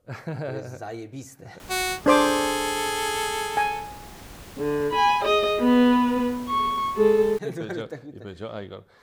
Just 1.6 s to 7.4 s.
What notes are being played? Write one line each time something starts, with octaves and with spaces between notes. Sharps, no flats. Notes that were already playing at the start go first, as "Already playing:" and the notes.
F#4
D4 G#4 A4 C5 D6
G#5
D3
G#5 B5
G#4 D#5
B3 B4
C#6
G#3 A4